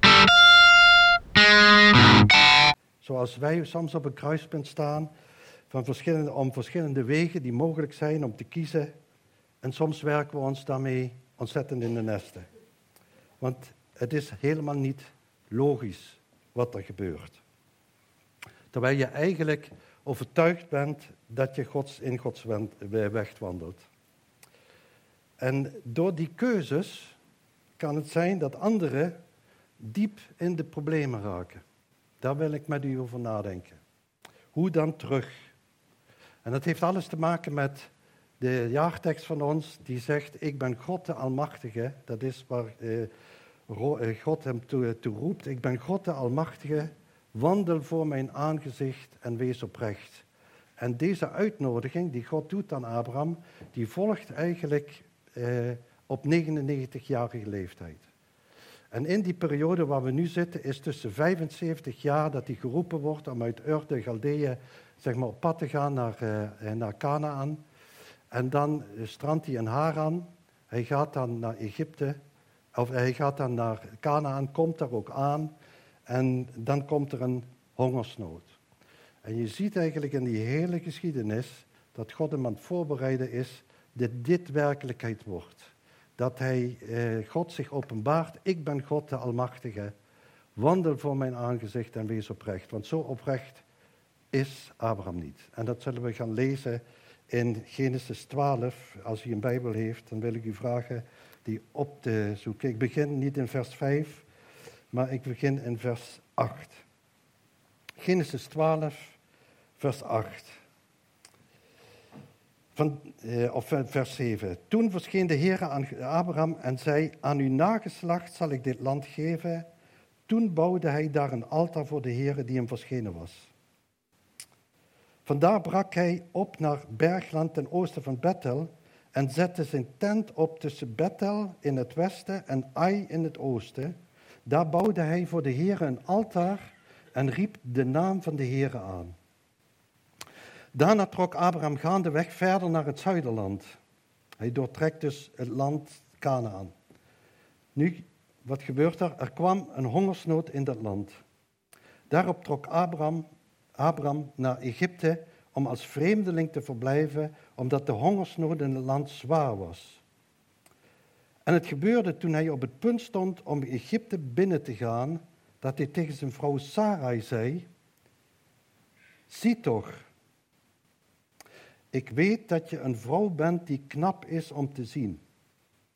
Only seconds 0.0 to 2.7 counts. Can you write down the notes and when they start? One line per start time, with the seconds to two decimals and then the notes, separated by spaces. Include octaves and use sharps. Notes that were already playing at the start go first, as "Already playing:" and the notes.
0.04 G3 A4
0.28 F5
1.37 G#3
1.95 G#2 B2
2.31 F#5 A5